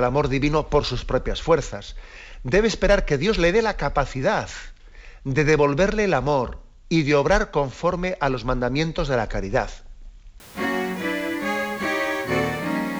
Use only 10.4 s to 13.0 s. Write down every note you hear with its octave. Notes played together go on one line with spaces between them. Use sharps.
F#3 A#3 C#4 F#4
D4 E4 B4
G#3 G#4 C#5
D#4 E4 G4 C#5
D#2 A#2 C4 F#4 A4 D5
F3 G3 A#3 C#4 D#4